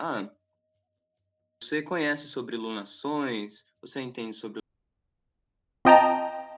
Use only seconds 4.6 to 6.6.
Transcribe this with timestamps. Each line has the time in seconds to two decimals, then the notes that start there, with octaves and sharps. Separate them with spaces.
5.85 C4 F4 D#5 G5 A5 A#5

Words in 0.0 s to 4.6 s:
ah, você conhece sobre lunações? Você entende sobre